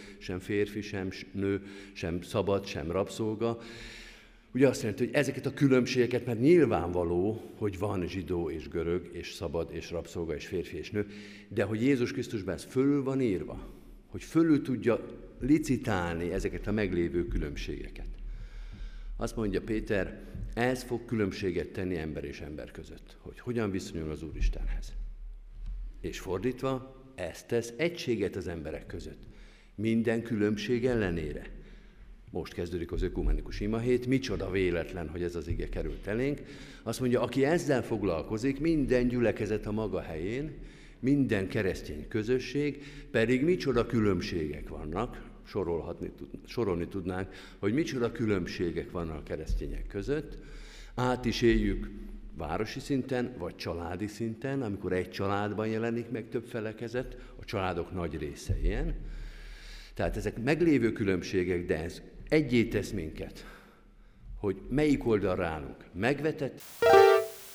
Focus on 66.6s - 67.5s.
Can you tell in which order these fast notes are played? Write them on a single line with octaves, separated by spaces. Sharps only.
A#4 E5 G5 G4 A4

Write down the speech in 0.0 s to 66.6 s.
sem férfi, sem nő, sem szabad, sem rabszolga. Ugye azt jelenti, hogy ezeket a különbségeket, mert nyilvánvaló, hogy van zsidó és görög, és szabad, és rabszolga, és férfi és nő, de hogy Jézus Krisztusban ez fölül van írva, hogy fölül tudja licitálni ezeket a meglévő különbségeket. Azt mondja Péter, ez fog különbséget tenni ember és ember között, hogy hogyan viszonyul az Úristenhez. És fordítva, ez tesz egységet az emberek között. Minden különbség ellenére. Most kezdődik az ökumenikus imahét, micsoda véletlen, hogy ez az ige került elénk. Azt mondja, aki ezzel foglalkozik, minden gyülekezet a maga helyén, minden keresztény közösség, pedig micsoda különbségek vannak, sorolhatni, sorolni tudnánk, hogy micsoda különbségek vannak a keresztények között. Át is éljük városi szinten, vagy családi szinten, amikor egy családban jelenik meg több felekezet, a családok nagy része ilyen. Tehát ezek meglévő különbségek, de ez egyé tesz minket, hogy melyik oldalra állunk, megvetett